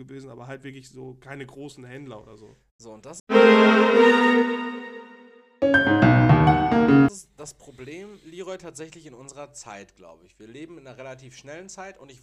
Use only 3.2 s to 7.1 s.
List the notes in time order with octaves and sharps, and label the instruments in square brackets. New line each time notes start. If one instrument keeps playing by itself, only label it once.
[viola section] G#3 A3 C4 A#4 C5
B3 A#4 A#5
[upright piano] C#4
G6
G#2
B1
D#2
F#5
A#3
C#3